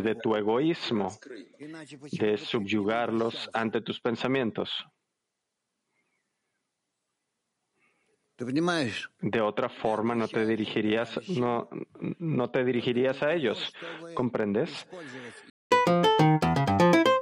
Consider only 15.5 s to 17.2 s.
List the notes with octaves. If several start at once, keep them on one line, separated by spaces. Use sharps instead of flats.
B4
F3
A4
D#3
E2
C#3
G2
F3
E4
C5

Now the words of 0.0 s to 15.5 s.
de tu egoísmo, de subyugarlos ante tus pensamientos. De otra forma no te dirigirías, no, no te dirigirías a ellos. ¿Comprendes?